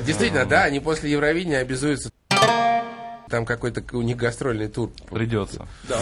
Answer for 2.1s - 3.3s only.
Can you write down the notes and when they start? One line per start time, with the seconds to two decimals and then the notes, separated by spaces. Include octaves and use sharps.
2.31 G3
2.36 G4
2.42 A3
2.48 A#3